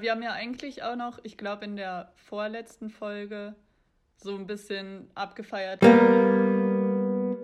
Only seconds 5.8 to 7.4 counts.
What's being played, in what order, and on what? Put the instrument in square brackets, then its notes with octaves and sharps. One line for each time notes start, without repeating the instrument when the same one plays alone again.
[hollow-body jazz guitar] G3 A#3 B3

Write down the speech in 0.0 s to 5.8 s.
wir haben ja eigentlich auch noch, ich glaube, in der vorletzten Folge so ein bisschen abgefeiert,